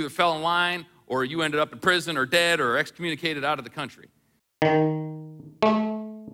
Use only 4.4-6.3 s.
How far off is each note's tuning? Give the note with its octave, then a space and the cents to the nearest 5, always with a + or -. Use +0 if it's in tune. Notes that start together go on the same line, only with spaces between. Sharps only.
D#3 +0
A3 -30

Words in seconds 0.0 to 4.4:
either fell in line or you ended up in prison or dead or excommunicated out of the country.